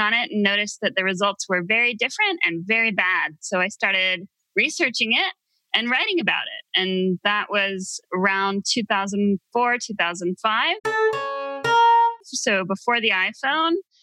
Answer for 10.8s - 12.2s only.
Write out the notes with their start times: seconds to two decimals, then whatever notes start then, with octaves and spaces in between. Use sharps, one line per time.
10.85 A4
11.13 C#4
11.64 A#4